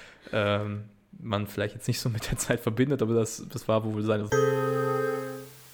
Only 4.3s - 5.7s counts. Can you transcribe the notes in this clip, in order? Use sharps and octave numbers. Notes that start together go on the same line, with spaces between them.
C3 C4 G#4 A4 G6